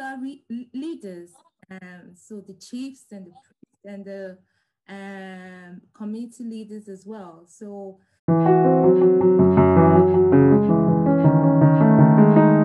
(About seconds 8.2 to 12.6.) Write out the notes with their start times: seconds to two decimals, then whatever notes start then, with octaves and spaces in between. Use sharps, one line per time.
8.28 E3
8.46 F#4
8.64 C4
8.84 F#3
9.01 F#3
9.21 F#3
9.39 F#2
9.57 F#2
9.76 E3
9.95 F#3
10.14 F#3
10.32 C#3
10.51 G#3
10.69 E3
10.88 E3
11.06 C#4
11.24 D#3
11.43 C#4
11.61 D#3
11.81 A3
11.99 D#3
12.18 G#3
12.36 D#4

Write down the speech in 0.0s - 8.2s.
re- leaders. Um, so the chiefs and the priests and the um, community leaders as well. So